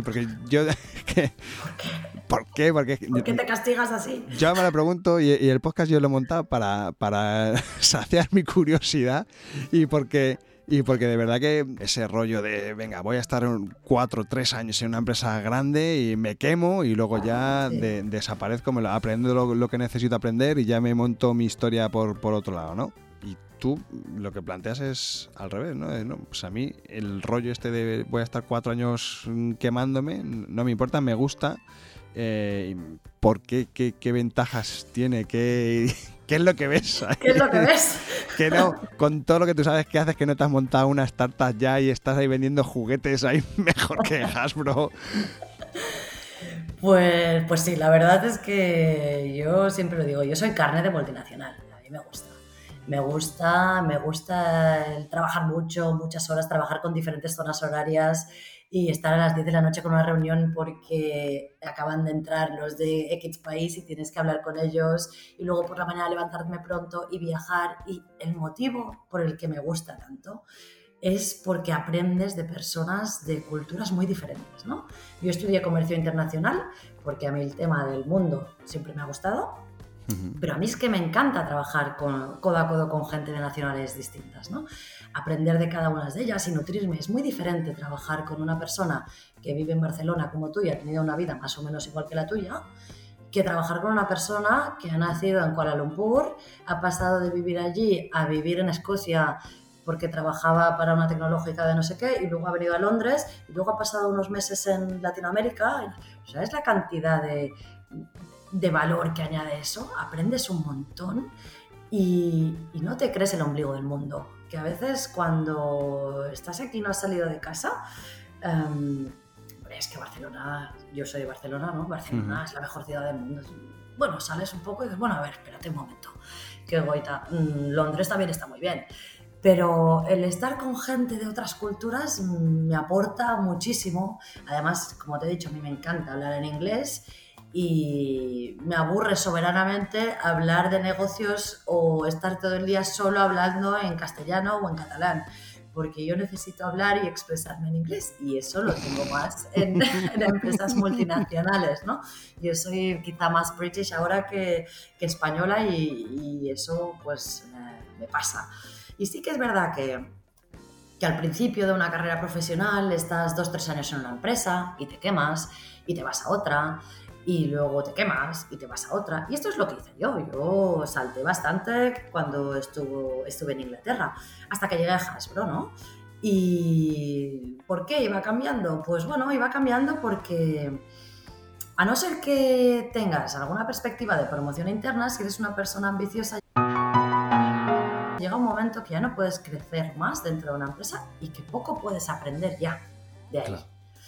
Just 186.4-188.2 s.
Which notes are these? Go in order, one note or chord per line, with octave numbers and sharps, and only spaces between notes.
B2 D#6
C#6
B2 B5
B5
A#2 G#5
G#3 F5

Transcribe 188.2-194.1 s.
llega un momento que ya no puedes crecer más dentro de una empresa y que poco puedes aprender ya de ahí.